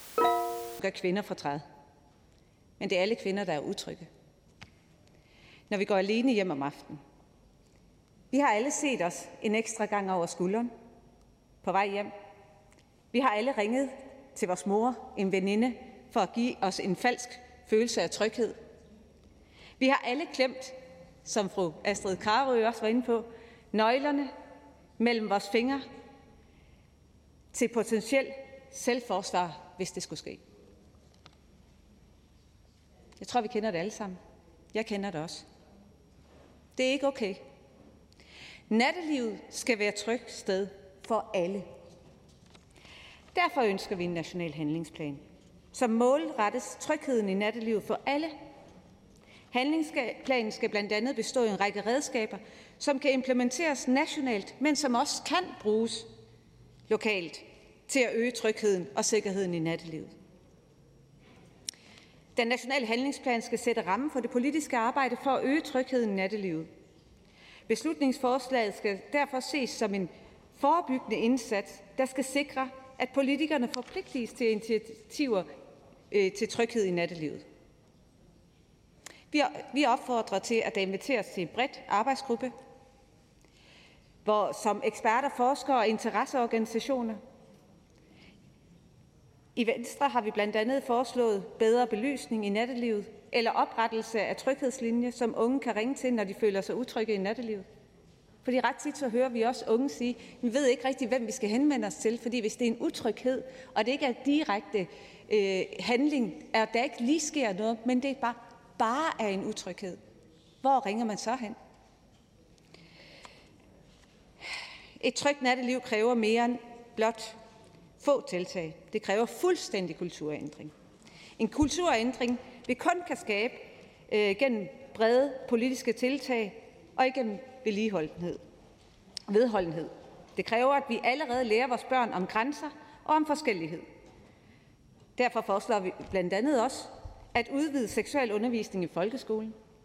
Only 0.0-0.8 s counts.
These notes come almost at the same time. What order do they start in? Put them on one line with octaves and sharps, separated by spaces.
A#4 F4 F5